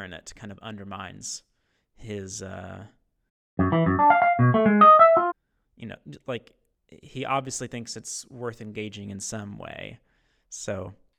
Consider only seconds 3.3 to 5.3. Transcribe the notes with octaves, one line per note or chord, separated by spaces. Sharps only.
F#2
E3
F#2
D4
F5
F5
B2
A3
G#3
D#5
E5
F4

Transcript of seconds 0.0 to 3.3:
in it kind of undermines his, uh,